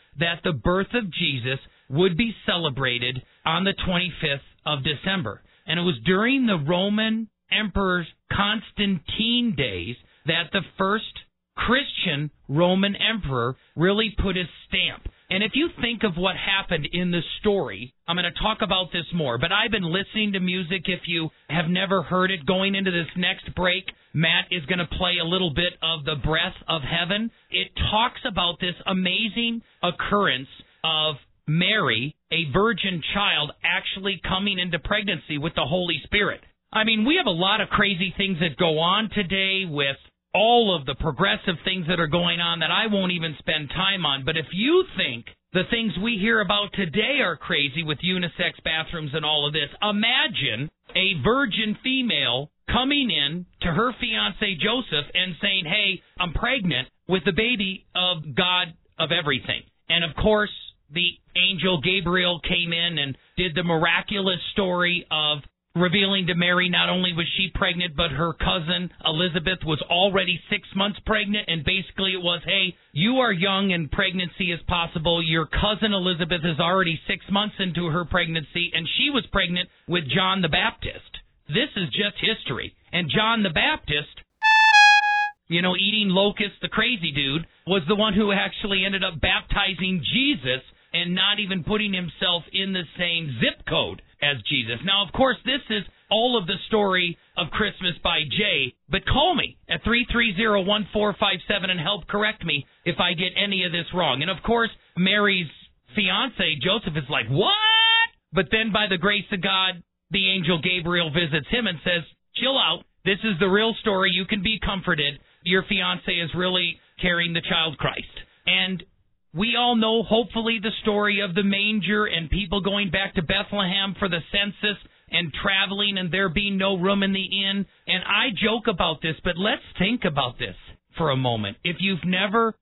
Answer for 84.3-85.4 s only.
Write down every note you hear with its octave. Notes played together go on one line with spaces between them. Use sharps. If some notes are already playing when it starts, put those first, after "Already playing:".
A5
G#5
G#5